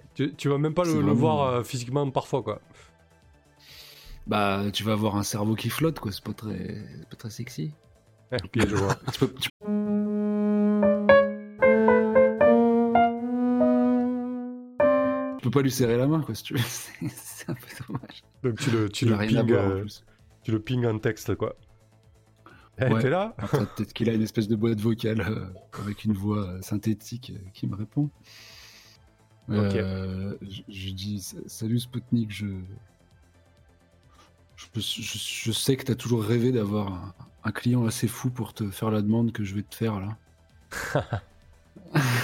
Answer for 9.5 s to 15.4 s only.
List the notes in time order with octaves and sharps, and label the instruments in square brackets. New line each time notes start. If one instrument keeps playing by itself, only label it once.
[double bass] G#3
G#3
[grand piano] D5
C#5
[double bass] A3 [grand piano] C5
[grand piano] B4
C5
[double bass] A#3 [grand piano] D5
[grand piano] F5
[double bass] B3
[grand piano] D#5
[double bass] C4 [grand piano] D5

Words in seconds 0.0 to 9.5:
Tu, tu vas même pas le, voir euh, physiquement parfois, quoi. Bah, tu vas avoir un cerveau qui flotte, quoi. C'est pas très, c'est pas très sexy. Ok, je vois. Tu peux, tu